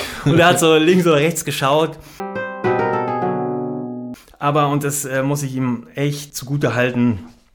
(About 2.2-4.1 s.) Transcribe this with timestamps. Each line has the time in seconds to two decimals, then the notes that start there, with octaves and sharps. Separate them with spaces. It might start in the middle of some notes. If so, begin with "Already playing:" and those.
Already playing: G3 C4
2.35 C5
2.64 B2 G3 C4 B4
2.79 A#4
2.93 A4
3.08 G#4
3.22 D3 F#3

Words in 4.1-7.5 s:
Aber, und das äh, muss ich ihm echt zugute halten,